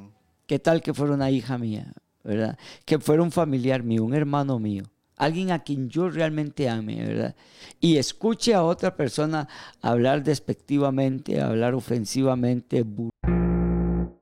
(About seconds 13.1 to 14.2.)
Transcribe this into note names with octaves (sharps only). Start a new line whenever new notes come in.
B1 F3